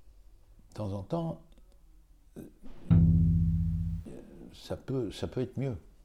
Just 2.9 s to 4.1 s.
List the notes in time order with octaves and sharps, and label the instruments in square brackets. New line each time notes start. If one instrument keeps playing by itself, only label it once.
[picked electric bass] G1 E2